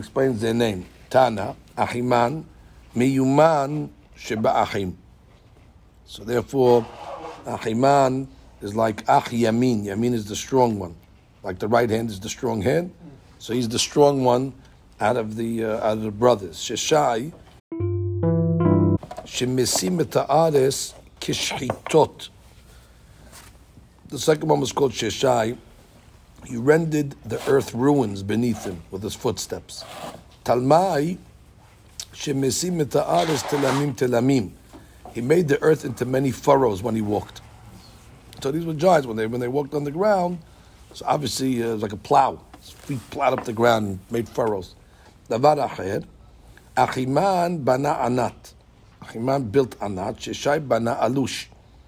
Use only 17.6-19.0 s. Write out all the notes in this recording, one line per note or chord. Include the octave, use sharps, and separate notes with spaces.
E4
G2 F4
E3
F4
G2 E4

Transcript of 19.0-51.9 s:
Shemesim Ta'ares Kishhitot. The second one was called Sheshai. He rendered the earth ruins beneath him with his footsteps. Talmai, Shemesim Ta'ares Telamim Telamim. He made the earth into many furrows when he walked. So these were giants when they when they walked on the ground. So obviously uh, it was like a plow. Feet plowed up the ground and made furrows. Davar acher, Achiman bana anat. Achiman built anat. Sheshai bana alush.